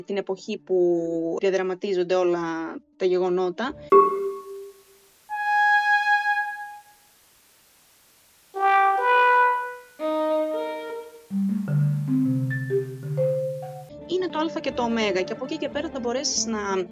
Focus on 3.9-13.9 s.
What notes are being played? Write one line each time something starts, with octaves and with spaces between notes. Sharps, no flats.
G4
G#5
G4
B4
D#4
A#4
G3
A3
D3
C4
C3
A6
G4
D3
C5
F#5